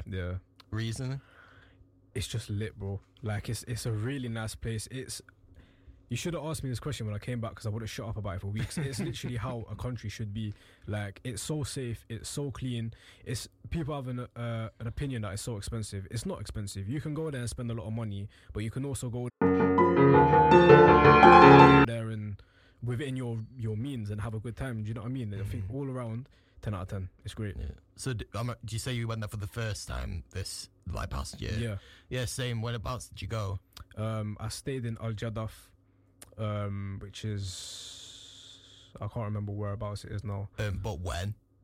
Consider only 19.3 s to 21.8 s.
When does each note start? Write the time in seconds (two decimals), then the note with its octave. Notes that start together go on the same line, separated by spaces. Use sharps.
19.42 F#2
19.60 F#2
19.78 F3 B5
19.96 C#3
20.14 D#2
20.33 D#2
20.51 F3 A5
20.69 D3
20.88 D2
21.04 D2
21.23 F3 G5
21.32 G#5
21.42 C#3 A5
21.51 G#5
21.59 D2 A5